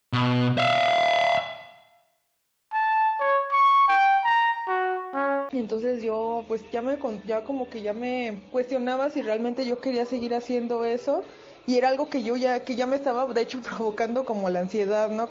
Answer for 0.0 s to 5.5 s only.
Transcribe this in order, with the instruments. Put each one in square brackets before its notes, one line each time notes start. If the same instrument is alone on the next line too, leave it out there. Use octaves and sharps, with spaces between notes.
[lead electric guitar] B2
E5 F5
[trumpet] A5
C#5
C#6
G5
A#5
F#4
C#4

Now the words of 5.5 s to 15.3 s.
Y entonces yo pues ya me ya como que ya me cuestionaba si realmente yo quería seguir haciendo eso y era algo que yo ya que ya me estaba de hecho provocando como la ansiedad, ¿no?